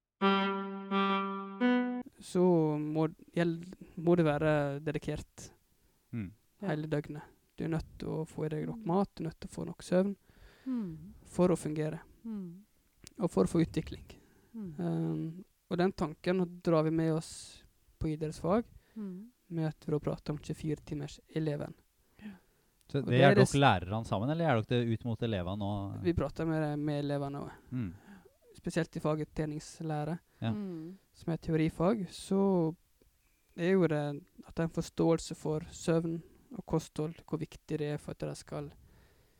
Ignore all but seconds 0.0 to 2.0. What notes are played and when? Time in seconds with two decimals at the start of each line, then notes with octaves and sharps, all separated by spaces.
0.21 G3
0.91 G3
1.61 B3